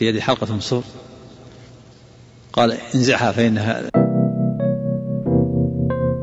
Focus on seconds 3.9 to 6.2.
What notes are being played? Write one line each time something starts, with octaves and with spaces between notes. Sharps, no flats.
C3 E3 G3 A#3 E5
C#5
E2 C3 E3 A#3
C5